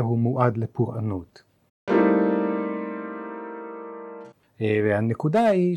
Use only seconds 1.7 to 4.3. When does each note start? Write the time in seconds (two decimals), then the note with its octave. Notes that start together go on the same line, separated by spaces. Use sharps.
1.88 G3 A3 A#3 C4 D#4 E4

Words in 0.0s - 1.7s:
הוא מועד לפורענות.